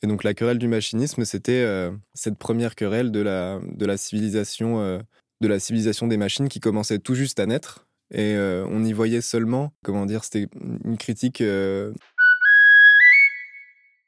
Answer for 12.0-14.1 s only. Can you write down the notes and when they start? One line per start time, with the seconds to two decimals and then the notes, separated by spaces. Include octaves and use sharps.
12.18 F#6
12.41 F#6
12.45 G#6
13.00 B6
13.13 C#7